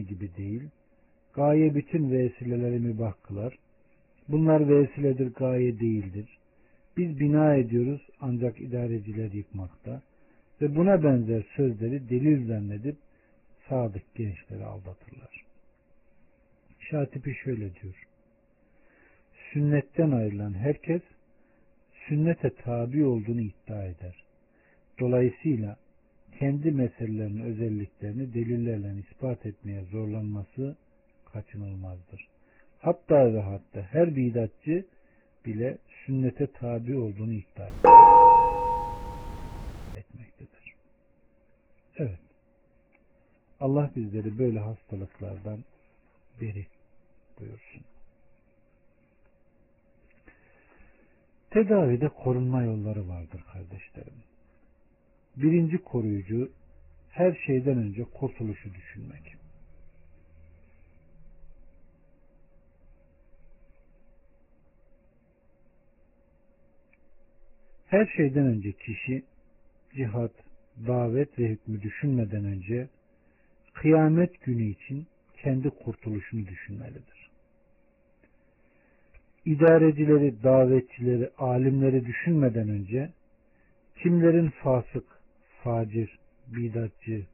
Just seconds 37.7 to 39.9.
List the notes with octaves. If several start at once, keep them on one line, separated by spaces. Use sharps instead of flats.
B4 G#5 A#5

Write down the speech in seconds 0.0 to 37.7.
gibi değil, gaye bütün vesileleri mübah kılar. Bunlar vesiledir, gaye değildir. Biz bina ediyoruz ancak idareciler yıkmakta ve buna benzer sözleri delil zannedip sadık gençleri aldatırlar. Şatipi şöyle diyor. Sünnetten ayrılan herkes sünnete tabi olduğunu iddia eder. Dolayısıyla kendi meselelerinin özelliklerini delillerle ispat etmeye zorlanması kaçınılmazdır. Hatta ve hatta her bidatçı bile sünnete tabi olduğunu iddia